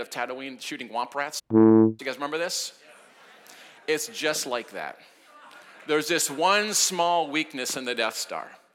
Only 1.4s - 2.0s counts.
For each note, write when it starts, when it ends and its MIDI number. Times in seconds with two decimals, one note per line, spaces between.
1.53 1.85 45